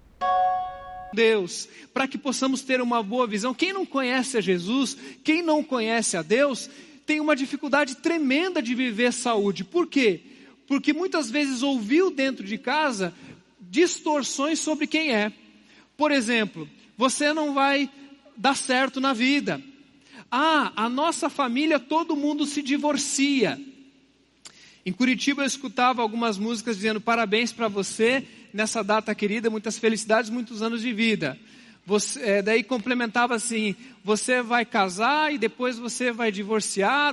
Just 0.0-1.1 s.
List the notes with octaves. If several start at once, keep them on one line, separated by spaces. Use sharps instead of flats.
C#5 F#5